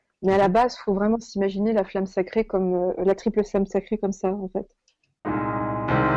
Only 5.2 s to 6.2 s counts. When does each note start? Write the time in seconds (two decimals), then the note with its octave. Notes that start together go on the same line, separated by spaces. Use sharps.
5.25 C2 A#2 G#3 D#4
5.88 C2 C3 D#3 G#3 C4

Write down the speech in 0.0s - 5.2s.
Mais à la base, il faut vraiment s'imaginer la flamme sacrée comme euh, la triple flamme sacrée comme ça, en fait.